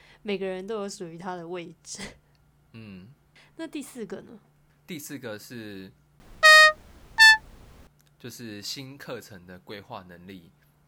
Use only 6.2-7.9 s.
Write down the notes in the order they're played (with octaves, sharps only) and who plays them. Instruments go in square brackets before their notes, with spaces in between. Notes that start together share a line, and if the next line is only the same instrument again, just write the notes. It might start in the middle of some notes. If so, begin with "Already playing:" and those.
[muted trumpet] D#5
A5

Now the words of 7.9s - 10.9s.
就是新课程的规划能力。